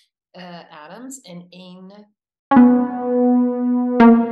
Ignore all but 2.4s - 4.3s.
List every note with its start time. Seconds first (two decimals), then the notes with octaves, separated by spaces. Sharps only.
2.51 C#4
2.56 B3
4.00 A#3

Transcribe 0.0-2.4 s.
uh, atoms en één